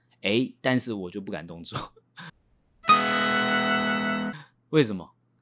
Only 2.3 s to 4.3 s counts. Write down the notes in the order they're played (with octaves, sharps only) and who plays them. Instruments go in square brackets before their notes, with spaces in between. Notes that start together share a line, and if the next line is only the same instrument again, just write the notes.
[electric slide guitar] G#3 B3 [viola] E5 F#5 [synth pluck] D#6